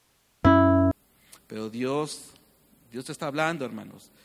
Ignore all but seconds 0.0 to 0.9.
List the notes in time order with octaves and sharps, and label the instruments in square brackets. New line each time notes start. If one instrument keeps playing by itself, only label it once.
[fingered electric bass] F#2 C#4 [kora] E4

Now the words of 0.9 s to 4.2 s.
Pero Dios, Dios te está hablando, hermanos.